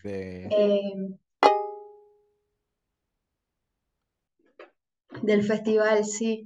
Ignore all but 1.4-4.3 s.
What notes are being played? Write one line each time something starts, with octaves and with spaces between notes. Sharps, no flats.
G4 G#4 D#5